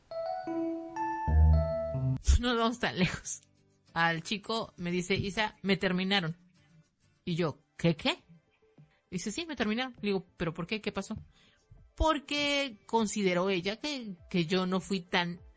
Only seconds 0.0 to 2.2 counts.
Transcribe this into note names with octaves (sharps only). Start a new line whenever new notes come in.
E5
F#5
E4
A5
D#2
E5
C3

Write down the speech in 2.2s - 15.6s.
no vamos tan lejos. Al chico me dice, Isa, me terminaron. Y yo, ¿qué qué? Dice, sí, me terminaron. Le digo, ¿pero por qué? ¿Qué pasó? Porque consideró ella que, que yo no fui tan